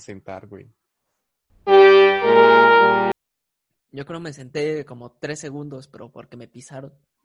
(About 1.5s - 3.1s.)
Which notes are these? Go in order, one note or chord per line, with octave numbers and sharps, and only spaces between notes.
G2 G3 G4
A#2 G#3 A#4
A#2 G3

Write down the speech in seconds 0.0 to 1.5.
sentar, güey.